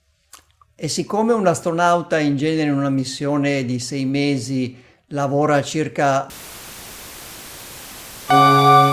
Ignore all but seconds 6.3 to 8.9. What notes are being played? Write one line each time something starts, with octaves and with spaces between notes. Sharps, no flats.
C#3 F#5 D6